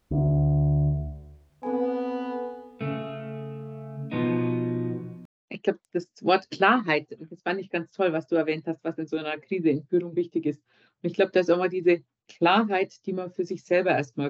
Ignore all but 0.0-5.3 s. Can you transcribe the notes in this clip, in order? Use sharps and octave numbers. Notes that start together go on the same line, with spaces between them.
D2
B3 C4 A4 G#5
C#3 A3
B2 F3 B3 D#4